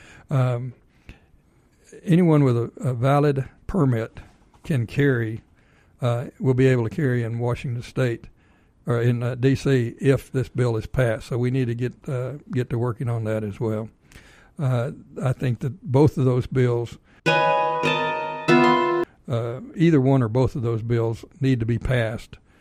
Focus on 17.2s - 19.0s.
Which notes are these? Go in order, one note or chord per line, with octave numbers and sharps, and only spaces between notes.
B4 C#5 D#5 G#5
A#4 D#5 A5
B3 F4 E5
C6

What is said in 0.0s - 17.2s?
um, anyone with a, a valid permit can carry, uh, will be able to carry in Washington State or in uh, D.C. if this bill is passed. So we need to get uh, get to working on that as well. Uh, I think that both of those bills,